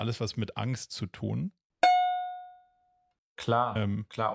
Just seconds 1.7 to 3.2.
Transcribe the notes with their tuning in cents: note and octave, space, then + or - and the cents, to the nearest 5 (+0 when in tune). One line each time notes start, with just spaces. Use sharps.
F#5 -35